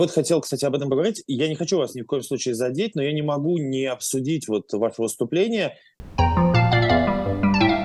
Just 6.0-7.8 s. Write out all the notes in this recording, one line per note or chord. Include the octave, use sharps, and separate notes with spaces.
E2 G5 A#5
F3
A#2 F5 A5
A#2 D5 F5
E5
E2 D5 F5
G3
G2
G3
A5
A2 E5 G5
F5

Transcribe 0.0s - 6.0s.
вот хотел, кстати, об этом поговорить. Я не хочу вас ни в коем случае задеть, но я не могу не обсудить вот ваше выступление